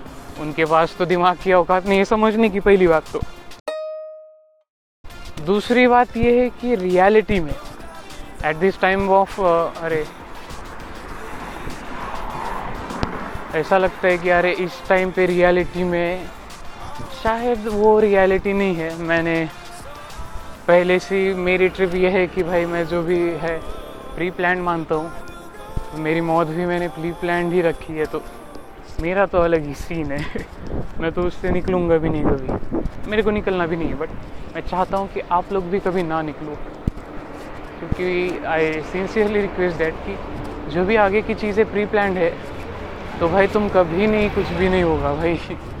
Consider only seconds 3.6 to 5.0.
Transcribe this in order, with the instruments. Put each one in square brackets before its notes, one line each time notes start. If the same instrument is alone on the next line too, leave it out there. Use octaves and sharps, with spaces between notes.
[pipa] D#5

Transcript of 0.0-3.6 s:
उनके पास तो दिमाग की औकात नहीं है समझने की, पहली बात तो।